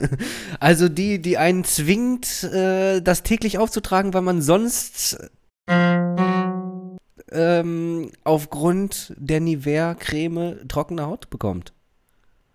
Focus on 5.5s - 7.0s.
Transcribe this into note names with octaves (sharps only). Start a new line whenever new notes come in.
F3
F#3